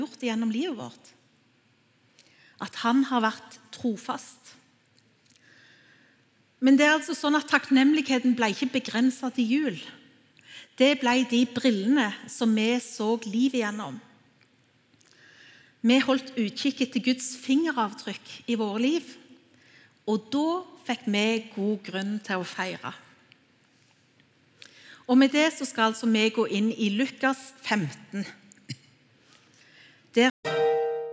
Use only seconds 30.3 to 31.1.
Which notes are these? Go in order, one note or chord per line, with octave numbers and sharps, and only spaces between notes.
A#4 D#5 E5 G5 A#5